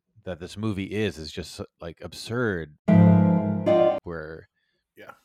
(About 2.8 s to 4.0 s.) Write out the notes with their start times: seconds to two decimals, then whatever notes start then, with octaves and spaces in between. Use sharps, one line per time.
2.88 G#2 F3 A#4 B4 E5
3.66 F4 C5 D5 D#5 F#5 G5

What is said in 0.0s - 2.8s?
that this movie is is just like absurd.